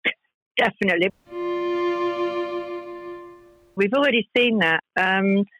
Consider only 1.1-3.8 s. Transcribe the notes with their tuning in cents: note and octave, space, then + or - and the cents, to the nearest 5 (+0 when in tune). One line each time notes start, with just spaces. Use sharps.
F4 +0 D5 +0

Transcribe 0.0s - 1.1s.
Definitely.